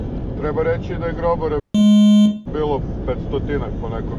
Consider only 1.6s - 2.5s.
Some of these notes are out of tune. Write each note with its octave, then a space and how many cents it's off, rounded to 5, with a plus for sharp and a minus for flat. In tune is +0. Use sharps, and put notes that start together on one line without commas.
G#3 +10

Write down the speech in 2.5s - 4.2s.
bilo 500 po nekoj